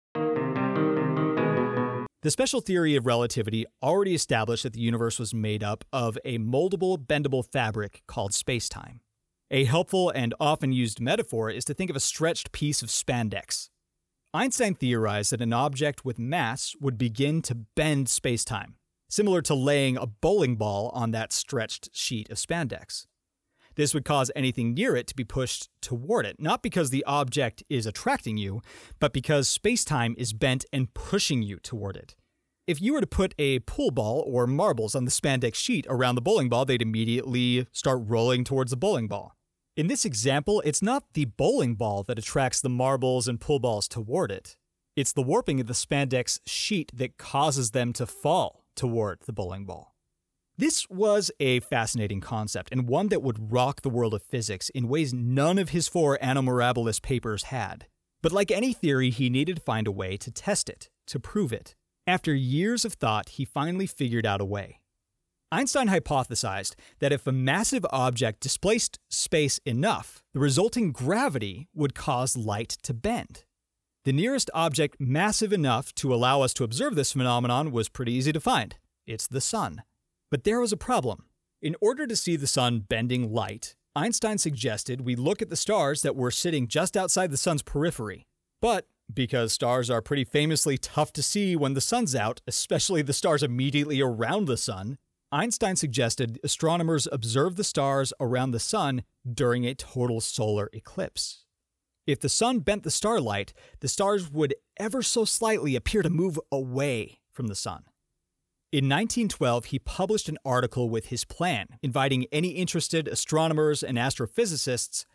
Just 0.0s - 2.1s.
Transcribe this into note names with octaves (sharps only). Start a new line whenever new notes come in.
D#3 A#3
C3
C3 G3
D#3
C3
D#3
B2 G#3
B2
B2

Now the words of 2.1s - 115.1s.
The special theory of relativity already established that the universe was made up of a moldable, bendable fabric called spacetime. A helpful and often used metaphor is to think of a stretched piece of spandex. Einstein theorized that an object with mass would begin to bend spacetime, similar to laying a bowling ball on that stretched sheet of spandex. This would cause anything near it to be pushed toward it, not because the object is attracting you, but because spacetime is bent and pushing you toward it. If you were to put a pool ball or marbles on the spandex sheet around the bowling ball, they'd immediately start rolling towards the bowling ball. In this example, it's not the bowling ball that attracts the marbles and pool balls toward it. It's the warping of the spandex sheet that causes them to fall toward the bowling ball. This was a fascinating concept and one that would rock the world of physics in ways none of his four Anno Mirabilis papers had. But like any theory, he needed to find a way to test it, to prove it. After years of thought, he finally figured out a way. Einstein hypothesized that if a massive object displaced space enough, the resulting gravity would cause light to bend. The nearest object massive enough to allow us to observe this phenomenon was pretty easy to find it's the Sun. But there was a problem. In order to see the Sun bending light, Einstein suggested we look at the stars that were sitting just outside the Sun's periphery. But because stars are pretty famously tough to see when the sun's out, especially the stars immediately around the sun, Einstein suggested astronomers observe the stars around the sun during a total solar eclipse. If the sun bent the starlight, the stars would ever so slightly appear to move away from the sun. In 1912, he published an article with his plan, inviting any interested astronomers and astrophysicists